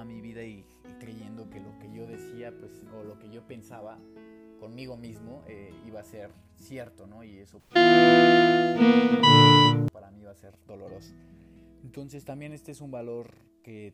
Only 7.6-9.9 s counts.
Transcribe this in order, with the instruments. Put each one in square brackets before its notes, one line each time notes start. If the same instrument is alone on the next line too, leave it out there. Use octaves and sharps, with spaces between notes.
[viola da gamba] E3 B3 [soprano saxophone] F4
[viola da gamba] A#3 B3
[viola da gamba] A#2 D3 [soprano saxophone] B5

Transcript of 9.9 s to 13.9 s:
para mí iba a ser doloroso. Entonces también este es un valor que